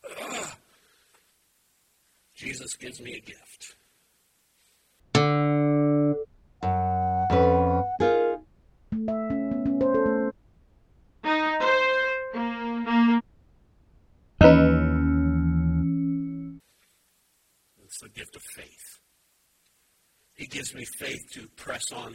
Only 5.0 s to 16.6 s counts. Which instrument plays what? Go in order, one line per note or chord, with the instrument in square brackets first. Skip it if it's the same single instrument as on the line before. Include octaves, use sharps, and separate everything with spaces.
[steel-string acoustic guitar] D3
[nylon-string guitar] F#2 [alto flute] F#5
[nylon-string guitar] F2 C#4 B4
[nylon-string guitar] D#4 F4 G#4 [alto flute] A#4
[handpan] A3
E5
C#4
B3
C#4
C5
A4
A3
[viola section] D#4
C5
A#3
A#3
[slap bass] D#2 [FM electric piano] E3 C#4 [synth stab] D#4 B4